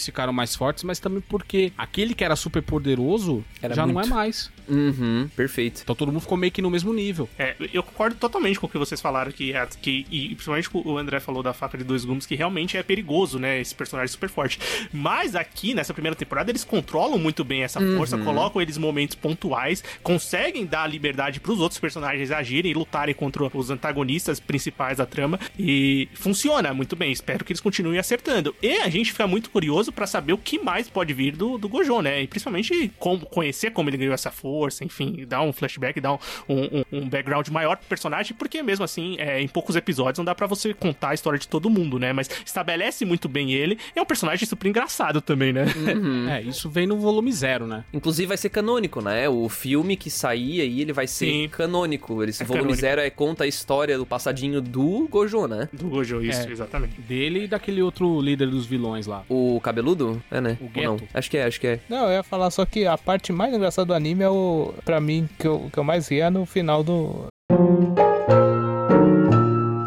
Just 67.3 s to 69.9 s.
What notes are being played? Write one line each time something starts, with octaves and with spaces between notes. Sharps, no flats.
F3 F#3 C5
G#4 A#4 D5 G#5
A#2 A#4 C5 E6
D#3 F#3 D4 A4 A#4 C#5
A#2 E6